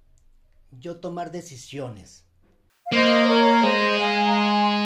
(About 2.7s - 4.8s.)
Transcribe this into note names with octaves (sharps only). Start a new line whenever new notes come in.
F5
A#3 C5 D#5
A#4 C#5
G#3 C5 D#5
F5 G#5
A#5
G#5 C6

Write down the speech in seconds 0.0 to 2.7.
yo tomar decisiones